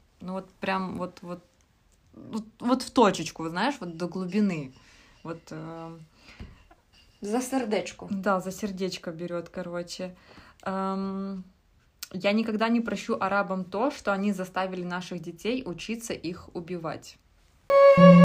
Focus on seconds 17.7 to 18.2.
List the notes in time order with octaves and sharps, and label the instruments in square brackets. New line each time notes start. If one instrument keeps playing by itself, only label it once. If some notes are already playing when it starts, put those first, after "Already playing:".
Already playing: [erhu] C#5
[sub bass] F3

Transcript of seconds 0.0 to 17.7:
Ну вот прям вот, вот, вот, вот в точечку, знаешь, вот до глубины. Вот, э, За сердечко. да, за сердечко берет, короче. Эм, я никогда не прощу арабам то, что они заставили наших детей учиться их убивать.